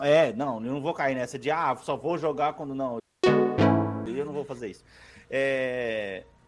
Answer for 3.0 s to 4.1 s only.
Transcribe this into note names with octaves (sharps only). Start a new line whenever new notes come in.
D3 G#3 B3 F#4
G#2 E3 A3 C#4 E4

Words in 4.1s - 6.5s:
Eu não vou fazer isso. É.